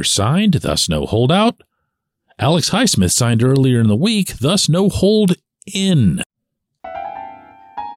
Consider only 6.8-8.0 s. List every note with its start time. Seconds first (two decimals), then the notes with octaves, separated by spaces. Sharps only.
6.84 E5 F#5
6.95 F5 G5
7.05 F#5 G#5
7.15 G5 A5
7.77 G#5 A#5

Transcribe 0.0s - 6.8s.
signed, thus no holdout. Alex Highsmith signed earlier in the week, thus no hold in.